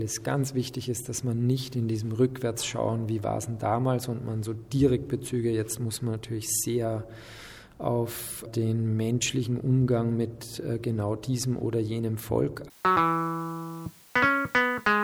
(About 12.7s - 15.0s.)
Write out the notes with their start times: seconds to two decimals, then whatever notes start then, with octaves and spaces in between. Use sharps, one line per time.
12.85 F#3
12.97 E3
14.15 B3
14.22 C#4
14.55 B3
14.86 G#3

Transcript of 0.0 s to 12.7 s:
ist, ganz wichtig ist, dass man nicht in diesem Rückwärtsschauen, wie war es denn damals, und man so direkt Bezüge, jetzt muss man natürlich sehr auf den menschlichen Umgang mit äh, genau diesem oder jenem Volk